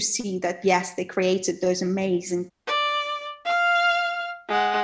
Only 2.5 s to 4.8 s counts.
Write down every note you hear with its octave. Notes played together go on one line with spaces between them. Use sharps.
D5
F5 F6
G#3 F#5